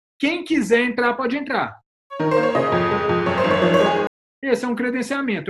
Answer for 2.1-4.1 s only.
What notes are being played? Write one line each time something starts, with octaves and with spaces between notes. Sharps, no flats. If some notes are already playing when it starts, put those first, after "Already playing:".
Already playing: C#5
D#3 A#4
C5
A#3
C#5
C#3 D#5
F2
G#3
F2
F#2 C#5
C5
G#1
C#5
F3 C#5
C#5
G#3
G#4